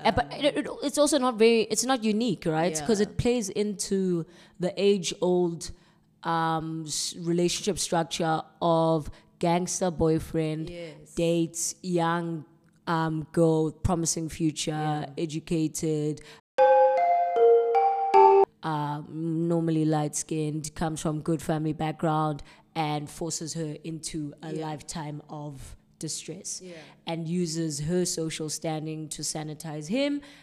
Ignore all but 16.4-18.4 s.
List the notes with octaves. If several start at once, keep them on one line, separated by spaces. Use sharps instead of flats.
C5 G#5
F5
A#4
G5
G4 G5 A5